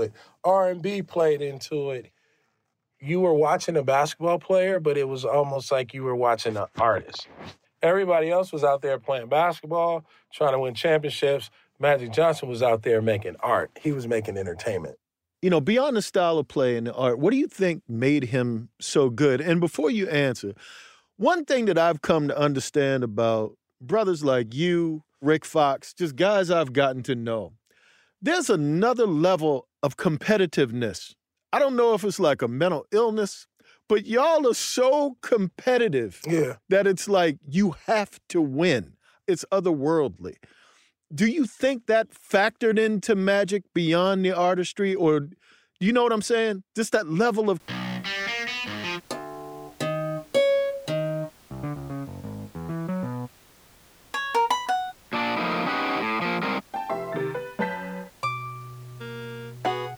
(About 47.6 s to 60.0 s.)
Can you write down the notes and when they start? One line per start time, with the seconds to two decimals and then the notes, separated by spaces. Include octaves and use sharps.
47.69 B1
48.06 G3
48.28 A#3
48.48 B3
48.67 G#2
48.83 F3
49.11 D2
49.80 D#3
50.34 C#5
50.88 D#3
51.51 C2
51.63 D3
51.76 C#2
51.90 C#3
52.07 F#1
52.24 G#1
52.55 E2
52.69 E3
52.88 F#3
53.03 B2
54.14 C#5
54.34 A#4
54.50 B5
54.68 F#5
55.13 A#2 D4 D5
55.37 A2 F3 F#3 A#3 D#4 E4
55.66 C#4 D#4 G4 B4 F5 F#5
56.00 A2
56.21 F3 A#3
56.43 G#2 G3 C4 A#4
56.74 G5 A5
56.89 F1 G4 E5 C6
57.12 C3 D#3 A6
57.34 B4
57.59 F#2 B4 A5 G6 B6
58.23 B2 D6
59.01 A#3
59.65 B3 F#4 G#4 F#5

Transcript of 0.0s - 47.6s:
it. R and B played into it. You were watching a basketball player, but it was almost like you were watching an artist. Everybody else was out there playing basketball, trying to win championships. Magic Johnson was out there making art. He was making entertainment. You know, beyond the style of play and the art, what do you think made him so good? And before you answer, one thing that I've come to understand about brothers like you, Rick Fox, just guys I've gotten to know, there's another level of competitiveness. I don't know if it's like a mental illness, but y'all are so competitive Yeah. that it's like you have to win. It's otherworldly. Do you think that factored into magic beyond the artistry, or do you know what I'm saying? Just that level of